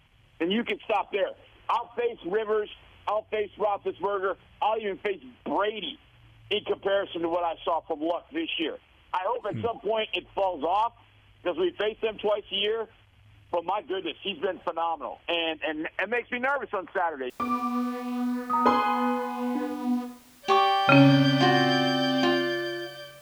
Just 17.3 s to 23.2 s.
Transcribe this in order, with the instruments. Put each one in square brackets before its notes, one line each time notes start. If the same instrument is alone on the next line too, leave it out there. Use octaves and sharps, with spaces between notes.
[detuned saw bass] B3 [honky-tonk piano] D6
[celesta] A#5 D#6
[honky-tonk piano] B4 G#5 C6
[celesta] D4
[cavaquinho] G4 C#6 D6 [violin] D5 G6
[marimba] C#3 C#4 [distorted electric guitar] C4 A#5
[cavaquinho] F4 F#4
F4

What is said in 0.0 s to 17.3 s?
and you can stop there. I'll face Rivers. I'll face Roethlisberger. I'll even face Brady in comparison to what I saw from Luck this year. I hope at some point it falls off because we face them twice a year. But my goodness, he's been phenomenal, and and it makes me nervous on Saturday.